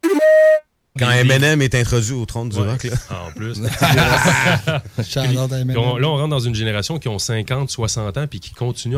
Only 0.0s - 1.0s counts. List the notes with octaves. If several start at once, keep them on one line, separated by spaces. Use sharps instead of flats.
E4
G4
D4
D#5